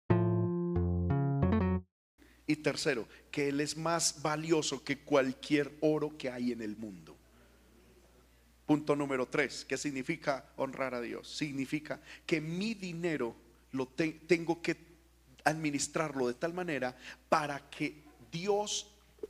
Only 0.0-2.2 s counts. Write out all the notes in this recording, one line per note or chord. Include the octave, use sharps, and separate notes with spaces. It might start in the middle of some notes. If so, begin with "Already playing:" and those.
A2 F3
F2
C#3
F2 F#3
A3
F#3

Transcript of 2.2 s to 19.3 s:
Y tercero, que Él es más valioso que cualquier oro que hay en el mundo. Punto número tres, ¿qué significa honrar a Dios? Significa que mi dinero lo tengo que administrarlo de tal manera para que Dios,